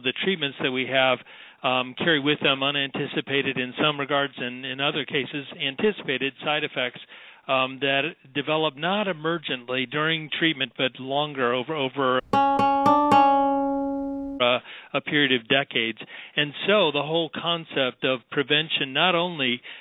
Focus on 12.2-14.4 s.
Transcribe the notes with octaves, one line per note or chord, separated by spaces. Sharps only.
C#4
C#4
D4
C#4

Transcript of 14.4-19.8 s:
uh, a period of decades. And so the whole concept of prevention, not only